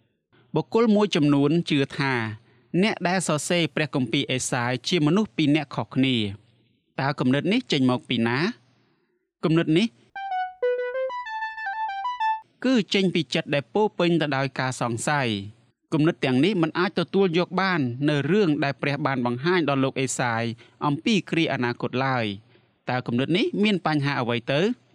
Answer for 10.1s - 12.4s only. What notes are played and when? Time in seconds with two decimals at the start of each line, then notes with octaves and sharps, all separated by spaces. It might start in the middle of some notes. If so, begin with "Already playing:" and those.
10.16 G5
10.31 F#5
10.62 B4
10.78 B4
10.94 C5
11.10 B5
11.26 A5
11.41 A5
11.57 A5
11.66 G5
11.73 A5
11.88 G5
12.04 B5
12.20 A5